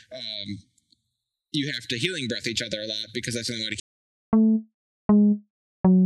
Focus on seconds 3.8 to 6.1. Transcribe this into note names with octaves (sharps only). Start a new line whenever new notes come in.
A3
G#3
F#3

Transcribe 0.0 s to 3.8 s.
Um, you have to healing breath each other a lot because that's the only way to